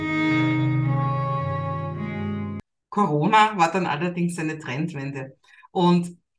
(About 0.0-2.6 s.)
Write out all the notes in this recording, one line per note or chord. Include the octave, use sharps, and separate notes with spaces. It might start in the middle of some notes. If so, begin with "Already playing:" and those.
Already playing: G#2 D#3 C4 D#4
A#3
C3
D#3
C#2
A#3 C#4
D#3
G3
G2
F4
G3
G#3 C#4
G2
C4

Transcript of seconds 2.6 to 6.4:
Corona war dann allerdings eine Trendwende. Und